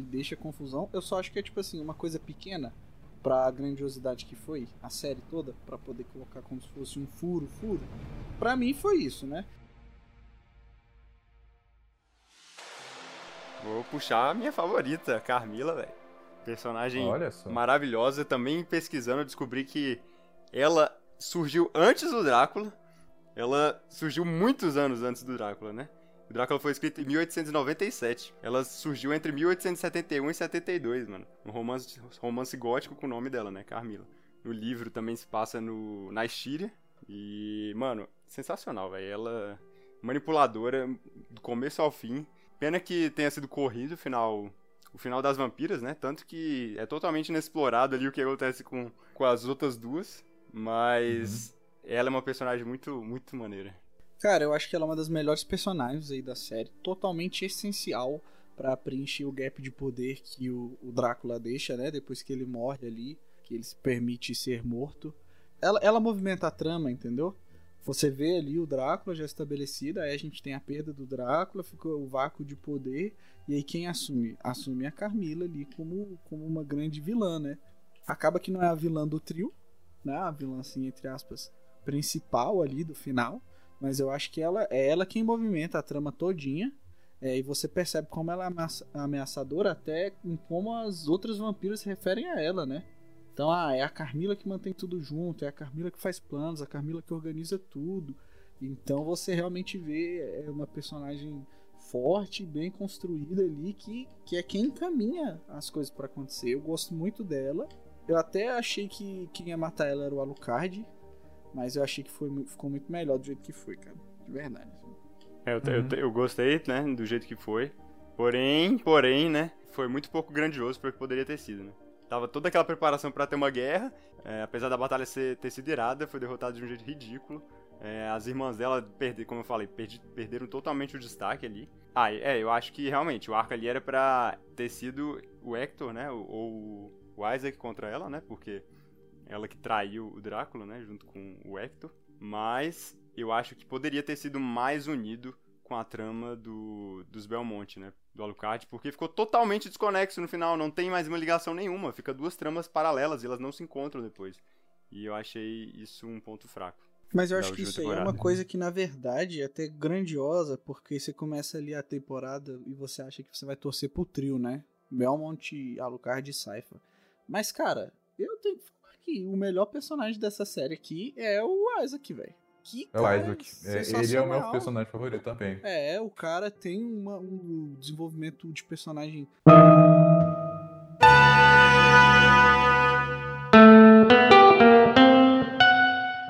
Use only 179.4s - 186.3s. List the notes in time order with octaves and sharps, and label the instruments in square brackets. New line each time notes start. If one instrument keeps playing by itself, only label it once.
[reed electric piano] D#3 E3 D#5 E5 D#6
[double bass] C#2 [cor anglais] B3 [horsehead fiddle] B4 [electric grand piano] A5
[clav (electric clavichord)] A3
B3
G4
A#3
C4
F#5